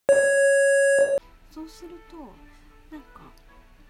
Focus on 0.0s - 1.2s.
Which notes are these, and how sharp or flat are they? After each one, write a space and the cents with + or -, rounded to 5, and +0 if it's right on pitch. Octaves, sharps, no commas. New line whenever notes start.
C#5 +0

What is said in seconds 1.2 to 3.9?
そうするとなんか